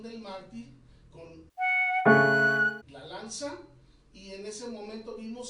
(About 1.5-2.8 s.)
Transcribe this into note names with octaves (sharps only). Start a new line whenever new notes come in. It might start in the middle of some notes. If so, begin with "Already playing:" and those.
F#5
C#3 A3 F#6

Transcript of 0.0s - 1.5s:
del mártir con